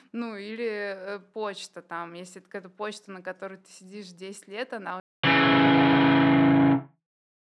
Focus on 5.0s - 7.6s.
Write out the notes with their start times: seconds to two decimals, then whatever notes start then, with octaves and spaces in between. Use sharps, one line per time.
5.24 C#3 E3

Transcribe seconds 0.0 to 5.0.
Ну, или э, почта, там, если какая-то почта, на которой ты сидишь 10 лет, она